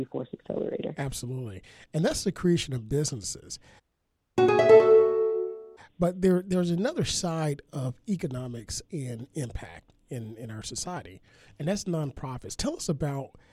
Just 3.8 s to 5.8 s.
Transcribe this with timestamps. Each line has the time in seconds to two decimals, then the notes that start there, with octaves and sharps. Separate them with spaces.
4.38 F#4
4.48 G#4
4.59 E5
4.69 A4
4.80 F#4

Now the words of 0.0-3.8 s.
Force Accelerator. Absolutely. And that's the creation of businesses.